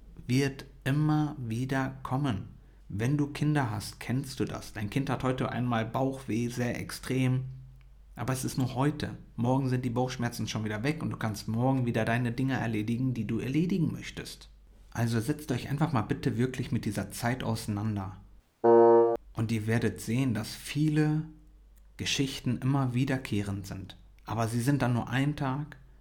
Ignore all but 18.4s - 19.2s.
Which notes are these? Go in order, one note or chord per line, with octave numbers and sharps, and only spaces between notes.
A#2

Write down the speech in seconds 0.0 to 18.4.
wird immer wieder kommen. Wenn du Kinder hast, kennst du das. Dein Kind hat heute einmal Bauchweh, sehr extrem. Aber es ist nur heute. Morgen sind die Bauchschmerzen schon wieder weg und du kannst morgen wieder deine Dinge erledigen, die du erledigen möchtest. Also setzt euch einfach mal bitte wirklich mit dieser Zeit auseinander.